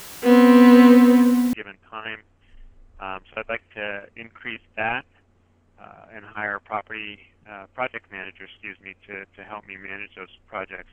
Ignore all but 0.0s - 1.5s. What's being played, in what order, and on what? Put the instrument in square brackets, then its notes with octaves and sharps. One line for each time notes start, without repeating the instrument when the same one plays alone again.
[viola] B3 C4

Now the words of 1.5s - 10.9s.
given time. Um, so I'd like to increase that uh, and hire property uh, project manager, excuse me, to, to help me manage those projects